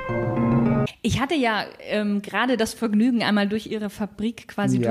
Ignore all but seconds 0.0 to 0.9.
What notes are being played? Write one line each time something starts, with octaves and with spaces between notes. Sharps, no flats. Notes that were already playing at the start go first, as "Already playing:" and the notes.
Already playing: C5
A#2
C2
A#2
C#2
G#3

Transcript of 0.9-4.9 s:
Ich hatte ja ähm, gerade das Vergnügen, einmal durch Ihre Fabrik quasi Ja.